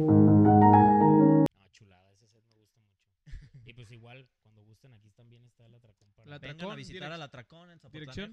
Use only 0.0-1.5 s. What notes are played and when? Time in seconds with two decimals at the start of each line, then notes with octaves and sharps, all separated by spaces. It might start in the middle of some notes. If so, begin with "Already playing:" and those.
Already playing: D#3
0.08 G#2
0.27 G#2
0.45 G#2 F#5
0.61 A#3 A#5
0.73 G#5
0.82 G#2
1.00 D#3 A#5
1.19 C#4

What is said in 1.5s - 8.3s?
No, chulada, ese set me gusta mucho. Y pues igual, cuando gusten, aquí también está el atracón para... La Vengan Atracón, a visitar al Atracón en dirección.